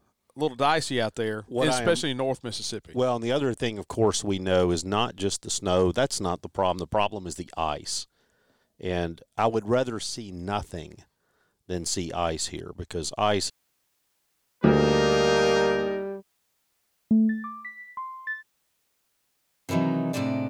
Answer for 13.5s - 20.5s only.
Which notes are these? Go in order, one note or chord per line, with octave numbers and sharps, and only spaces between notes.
D2 G3 A#3 D4 D#4 A#4
A3
A6
D6
B6
C6
A6
C3 D#3 E3 F#3 D#4
A2 C3 G3 G#3 D4 D5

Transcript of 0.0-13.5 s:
a little dicey out there, especially am, in North Mississippi. Well, and the other thing, of course, we know is not just the snow. That's not the problem. The problem is the ice, and I would rather see nothing than see ice here because ice